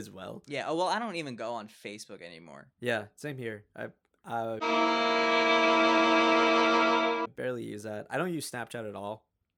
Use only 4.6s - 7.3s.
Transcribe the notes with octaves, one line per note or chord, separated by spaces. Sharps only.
A#3 E4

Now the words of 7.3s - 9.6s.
barely use that. I don't use Snapchat at all.